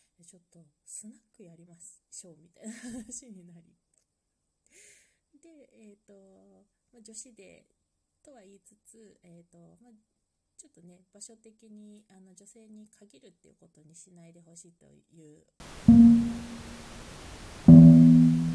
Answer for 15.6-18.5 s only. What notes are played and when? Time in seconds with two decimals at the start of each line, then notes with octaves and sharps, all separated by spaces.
15.88 A#3
17.68 E3 B3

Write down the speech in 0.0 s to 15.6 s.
ちょっとスナックやりましょうみたいな話になりでえっ、ー、と、まあ、女子でとは言いつつ、えーとまあ、ちょっとね場所的にあの女性に限るっていうことにしないでほしいという